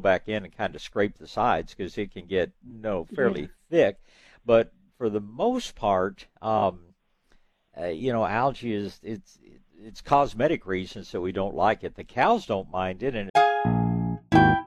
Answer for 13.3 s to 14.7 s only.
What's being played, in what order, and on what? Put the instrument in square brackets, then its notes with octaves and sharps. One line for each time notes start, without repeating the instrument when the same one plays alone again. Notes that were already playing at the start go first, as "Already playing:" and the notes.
[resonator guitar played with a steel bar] G#4 F5 G#5
[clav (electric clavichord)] A#1
[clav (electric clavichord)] G#1 D#2 F#4 [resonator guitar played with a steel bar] E4 G5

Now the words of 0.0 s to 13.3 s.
back in and kind of scrape the sides because it can get you know fairly thick, but for the most part, um, uh, you know, algae is it's it's cosmetic reasons that we don't like it. The cows don't mind it, and